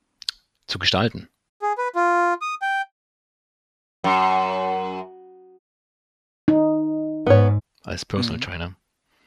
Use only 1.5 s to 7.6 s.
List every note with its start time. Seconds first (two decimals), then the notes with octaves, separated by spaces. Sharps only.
1.62 G#4
1.78 B4
1.95 F4
2.41 D#6
2.62 G5
4.04 F#2
6.48 D#4
7.26 G#2 B3 C#5